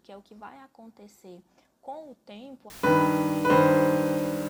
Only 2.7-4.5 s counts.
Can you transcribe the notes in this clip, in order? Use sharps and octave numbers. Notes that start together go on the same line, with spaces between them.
G2 D#3 B4
B4
G2 D#3 C5